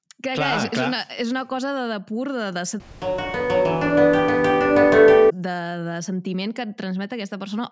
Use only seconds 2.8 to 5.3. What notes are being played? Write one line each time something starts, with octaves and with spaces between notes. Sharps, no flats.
F#3
F#4
B3
F#3
E3
D4
B3
G4
B3
G4
D4
B3
A3
G4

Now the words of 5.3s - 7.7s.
de, de sentiment que et transmet aquesta persona.